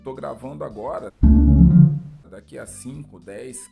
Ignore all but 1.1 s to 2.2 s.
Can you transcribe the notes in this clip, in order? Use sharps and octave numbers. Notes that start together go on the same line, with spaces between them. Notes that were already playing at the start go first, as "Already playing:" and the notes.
C#2 A3 C#4
A#3 D4
C#3 A3 C#4
F3 A3
G3
D3 F3